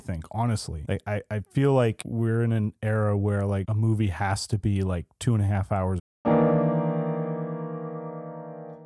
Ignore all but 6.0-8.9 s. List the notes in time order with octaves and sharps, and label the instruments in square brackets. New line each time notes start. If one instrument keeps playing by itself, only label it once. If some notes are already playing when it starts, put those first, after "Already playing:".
[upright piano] D#3 E3 A#3 D4